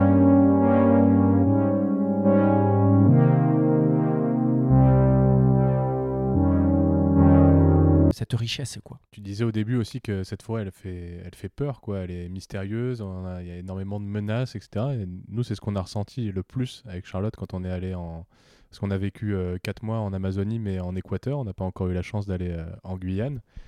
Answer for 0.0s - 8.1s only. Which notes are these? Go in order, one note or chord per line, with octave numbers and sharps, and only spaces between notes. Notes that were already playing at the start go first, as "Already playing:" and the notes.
Already playing: G2 G3 A#3 C#4
G2 G3 A#3 C#4
G#2 G3 C#4
G#2 G3 C#4
C3 D#3 A#3
C3 D#3 A#3
C2 C3 G3
C2 C3 G3
F2 D#3 G3 C#4
F2 D#3 G3 C#4